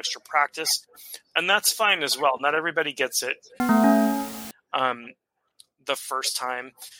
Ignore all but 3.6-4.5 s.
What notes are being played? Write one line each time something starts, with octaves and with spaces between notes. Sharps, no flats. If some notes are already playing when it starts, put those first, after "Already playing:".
Already playing: B3
A3
C#4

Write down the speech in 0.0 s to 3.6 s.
extra practice, and that's fine as well. Not everybody gets it